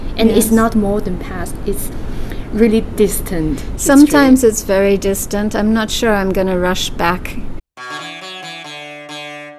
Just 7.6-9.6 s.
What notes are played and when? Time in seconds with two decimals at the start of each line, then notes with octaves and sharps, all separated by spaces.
7.77 B2
7.90 D3
7.99 E3
8.21 F#3
8.43 E3
8.64 D3
9.09 D3